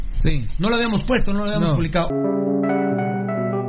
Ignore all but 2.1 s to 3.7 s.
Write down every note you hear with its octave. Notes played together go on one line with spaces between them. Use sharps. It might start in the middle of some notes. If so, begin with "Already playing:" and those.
Already playing: C#3 E5
G3
C#3
E5
G3 F#5
B2
F#5
G3
E5
B2
G4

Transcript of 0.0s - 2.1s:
Sí. No lo habíamos puesto, no lo habíamos No. publicado.